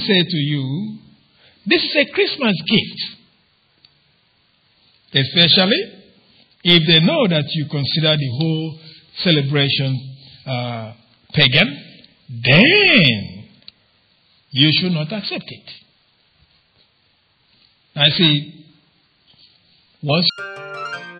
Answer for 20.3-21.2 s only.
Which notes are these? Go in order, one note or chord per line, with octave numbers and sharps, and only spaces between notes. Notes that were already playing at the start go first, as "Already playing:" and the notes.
Already playing: F6
G3
D3
A#3 E6
F6
F3 G6